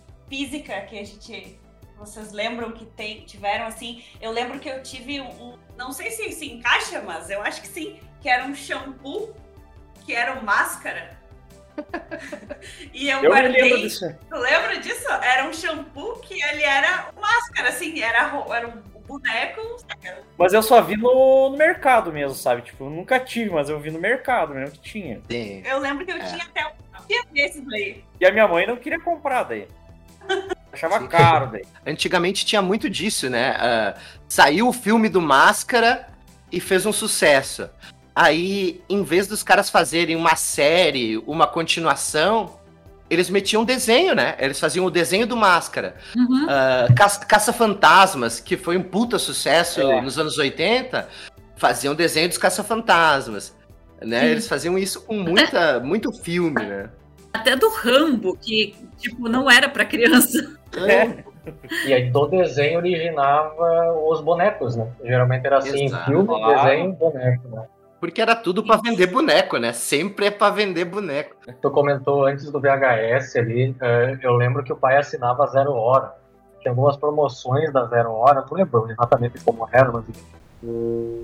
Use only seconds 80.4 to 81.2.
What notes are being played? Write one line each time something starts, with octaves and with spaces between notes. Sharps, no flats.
A#2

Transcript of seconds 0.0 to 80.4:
física que a gente. Vocês lembram que tem, tiveram, assim? Eu lembro que eu tive um. um- não sei se se encaixa, mas eu acho que sim. Que era um shampoo, que era um máscara. e eu, Eu guardei. lembro disso. Tu lembra disso? Era um shampoo que ele era máscara, assim, era, era um boneco. Mas eu só vi no, no mercado mesmo, sabe? Tipo, eu nunca tive, mas eu vi no mercado mesmo que tinha. Sim. Eu lembro que eu É. tinha até um dia desses aí. E a minha mãe não queria comprar daí. Achava Sim. caro daí. Antigamente tinha muito disso, né? Ah, saiu o filme do Máscara e fez um sucesso. Aí, em vez dos caras fazerem uma série, uma continuação, eles metiam desenho, né? Eles faziam o desenho do Máscara. Uhum. Ah, Ca- Caça-Fantasmas, que foi um puta sucesso É. nos anos 80, faziam desenho dos Caça-Fantasmas. Né? Sim. Eles faziam isso com muita, muito filme, né? Até do Rambo, que, tipo, não era pra criança. É. E aí do desenho originava os bonecos, né? Geralmente era assim, Exato. filme, desenho, boneco, né? Porque era tudo pra vender boneco, né? Sempre é pra vender boneco. Tu comentou antes do VHS ali, eh, eu lembro que o pai assinava Zero Hora. Tinha algumas promoções da Zero Hora, não lembro exatamente como era, mas